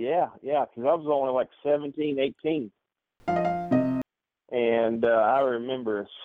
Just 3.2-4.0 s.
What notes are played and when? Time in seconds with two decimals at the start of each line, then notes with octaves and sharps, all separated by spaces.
3.28 F3 F5
3.36 D#5
3.45 F5
3.71 C3 D#5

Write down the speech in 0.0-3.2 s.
Yeah, yeah. Because I was only like seventeen, eighteen,